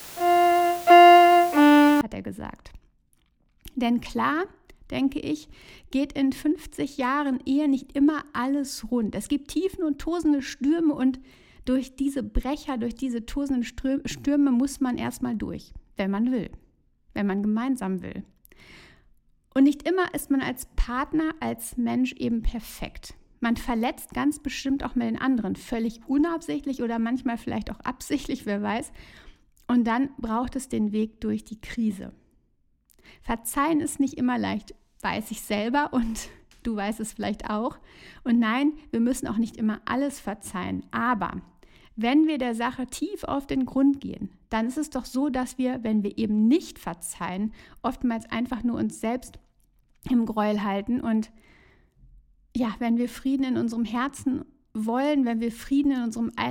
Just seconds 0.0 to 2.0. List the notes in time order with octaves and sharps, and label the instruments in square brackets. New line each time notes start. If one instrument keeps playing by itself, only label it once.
[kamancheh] F4
F4
D4